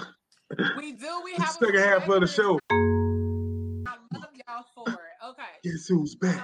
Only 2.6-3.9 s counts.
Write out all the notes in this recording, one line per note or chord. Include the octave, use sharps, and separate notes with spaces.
F#2 A#3 G#4 C6